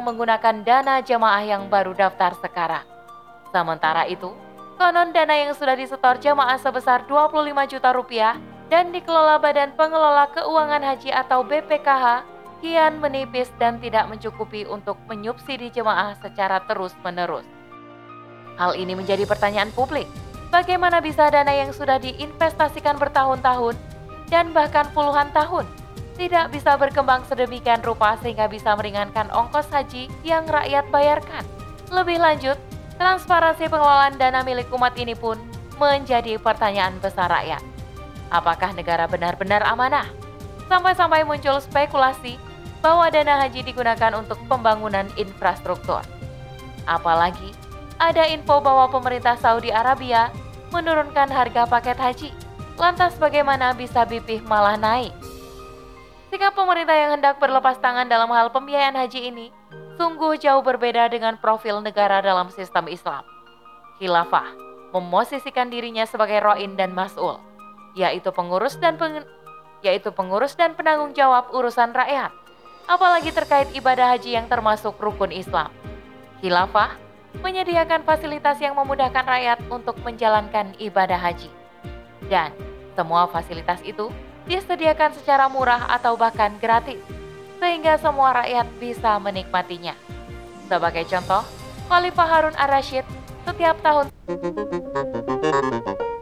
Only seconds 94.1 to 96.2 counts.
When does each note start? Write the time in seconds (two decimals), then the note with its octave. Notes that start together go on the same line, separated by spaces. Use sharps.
94.28 F3 C#4
94.43 F3 D#4
94.57 G#3 C#4
94.71 F3 C4
94.85 C#4
94.95 C#3
95.00 C4
95.13 A#2 C#4
95.28 C3 G4
95.42 D#3 G4
95.52 C#3
95.57 C3 G#4
95.71 A#2 A#4
95.86 G2 C#5
96.00 A#4